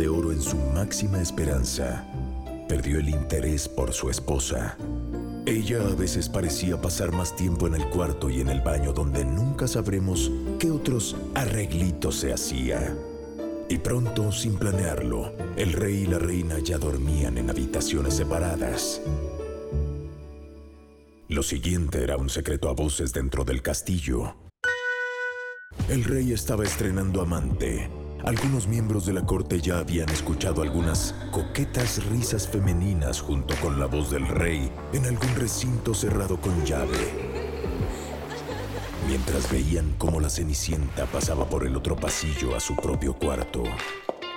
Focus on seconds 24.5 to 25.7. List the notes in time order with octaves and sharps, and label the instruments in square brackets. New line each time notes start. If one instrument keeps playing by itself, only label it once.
[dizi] B4 [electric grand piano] F#6 A#6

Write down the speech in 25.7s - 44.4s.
El rey estaba estrenando amante. Algunos miembros de la corte ya habían escuchado algunas coquetas risas femeninas junto con la voz del rey en algún recinto cerrado con llave. Mientras veían cómo la Cenicienta pasaba por el otro pasillo a su propio cuarto.